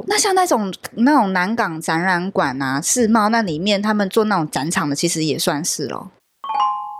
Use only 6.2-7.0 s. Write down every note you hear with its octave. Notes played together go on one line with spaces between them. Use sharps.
C#6
A5
G#5
C6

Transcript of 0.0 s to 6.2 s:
那像那种那种南港展览馆啊、世贸那里面，他们做那种展场的，其实也算是咯。